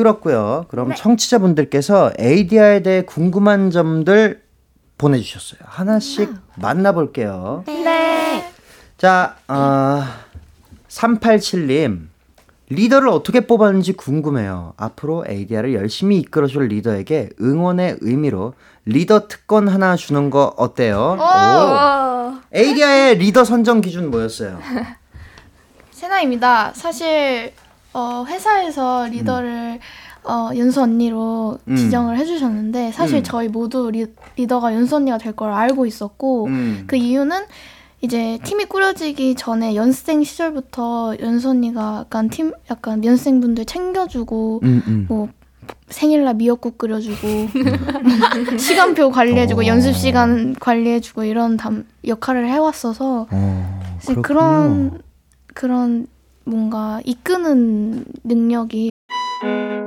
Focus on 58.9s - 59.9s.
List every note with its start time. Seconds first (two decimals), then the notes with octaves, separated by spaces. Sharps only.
59.10 B5
59.42 G#3 B3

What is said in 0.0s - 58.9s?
들었고요. 그럼 청취자분들께서 에이디아에 대해 궁금한 점들 보내주셨어요. 하나씩 만나볼게요. 네. 자, 어, 387님. 리더를 어떻게 뽑았는지 궁금해요. 앞으로 ADR을 열심히 이끌어줄 리더에게 응원의 의미로 리더 특권 하나 주는 거 어때요? 오. ADR의 리더 선정 기준 뭐였어요? 세나입니다. 사실 어, 회사에서 리더를 어, 연수 언니로 음. 지정을 해주셨는데 사실 음. 저희 모두 리, 리더가 연수 언니가 될걸 알고 있었고 음. 그 이유는 이제 팀이 꾸려지기 전에 연습생 시절부터 언니가 약간 팀 약간 연습생분들 챙겨주고 음, 음. 뭐 생일날 미역국 끓여주고 시간표 관리해주고 어. 연습 시간 관리해주고 이런 담, 역할을 해왔어서 어. 그런 그런 뭔가 이끄는 능력이